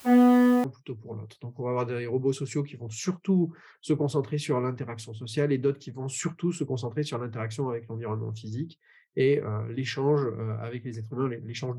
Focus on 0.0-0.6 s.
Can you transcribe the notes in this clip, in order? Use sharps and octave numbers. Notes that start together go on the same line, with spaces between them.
B3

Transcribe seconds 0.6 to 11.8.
ou plutôt pour l'autre. Donc, on va avoir des robots sociaux qui vont surtout se concentrer sur l'interaction sociale et d'autres qui vont surtout se concentrer sur l'interaction avec l'environnement physique et l'échange avec les êtres humains, l'échange